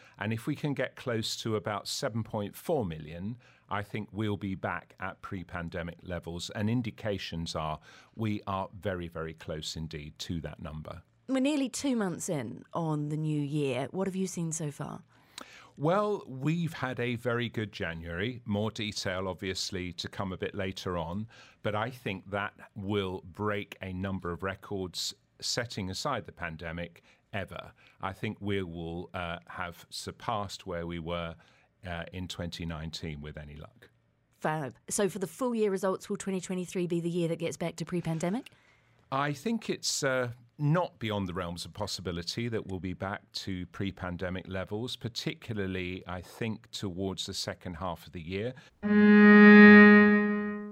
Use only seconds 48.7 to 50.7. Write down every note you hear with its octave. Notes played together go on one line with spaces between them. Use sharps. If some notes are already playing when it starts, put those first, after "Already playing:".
G#3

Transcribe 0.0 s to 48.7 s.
And if we can get close to about 7.4 million, I think we'll be back at pre pandemic levels. And indications are we are very, very close indeed to that number. We're nearly two months in on the new year. What have you seen so far? Well, we've had a very good January. More detail, obviously, to come a bit later on. But I think that will break a number of records, setting aside the pandemic, ever. I think we will uh, have surpassed where we were uh, in 2019 with any luck. Fab. So, for the full year results, will 2023 be the year that gets back to pre pandemic? I think it's uh, not beyond the realms of possibility that we'll be back to pre pandemic levels, particularly, I think, towards the second half of the year.